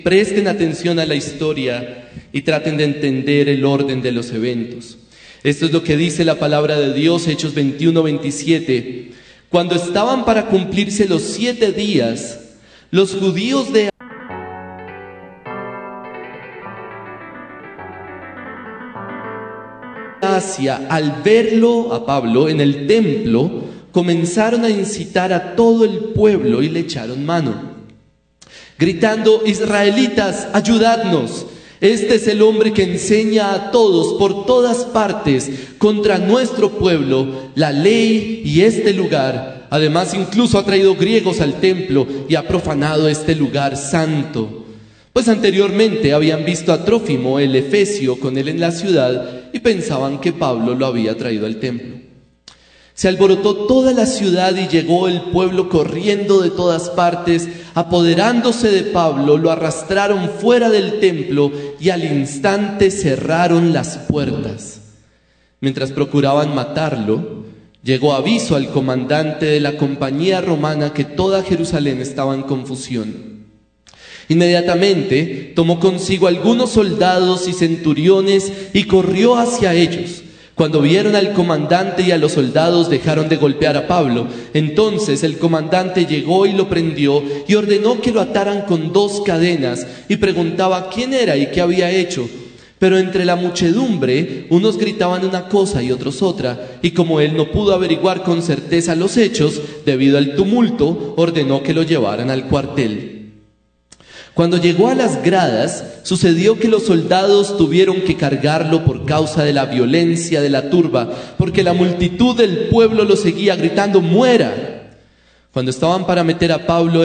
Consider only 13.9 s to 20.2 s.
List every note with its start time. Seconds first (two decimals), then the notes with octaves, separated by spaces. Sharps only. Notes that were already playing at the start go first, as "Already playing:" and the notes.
14.00 B3
14.10 A3 C4
14.20 B3
14.29 F#2 F#3 F#4 A4
14.79 A4
14.88 G4 B4
15.46 B2 G3 A4 C5
16.04 A4 C5
16.14 F#4 A4
16.23 G4 B4
16.33 A4 C5
16.42 G4 B4
16.52 F#4 A4
16.62 A2 G3 G4 B4
16.76 F#4 A4
16.91 E4 G4
17.06 D4 F#4
17.20 C4 E4
17.34 B3 D4
17.49 D4 F#4
17.60 A4
17.63 E4 G4
17.78 F#2 F#3 E4 G4
17.92 E4 G4
18.04 E4
18.07 D4 F#4
18.22 C4 E4
18.37 B3 D4
18.46 A3 C4
18.57 B3
18.66 A3
18.80 B3
18.95 A2 G3
19.09 B3 D4
19.24 A3 C4
19.82 B3
19.96 A3 C4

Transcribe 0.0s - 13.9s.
presten atención a la historia y traten de entender el orden de los eventos. Esto es lo que dice la palabra de Dios, Hechos 21, 27. Cuando estaban para cumplirse los siete días, los judíos de